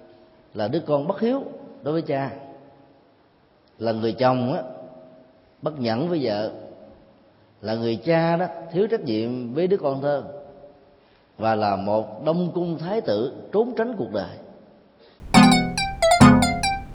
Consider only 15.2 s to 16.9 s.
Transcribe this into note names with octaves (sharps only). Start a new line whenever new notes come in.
C3 F3 G#3 B3 F#5
G5
F#5
G5
E5
F5
F2 C#3 F3 G#3 B3 F#5
F5
G5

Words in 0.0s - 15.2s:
là đứa con bất hiếu đối với cha. Là người chồng á, bất nhẫn với vợ. Là người cha đó, thiếu trách nhiệm với đứa con thơ và là một đông cung thái tử trốn tránh cuộc đời.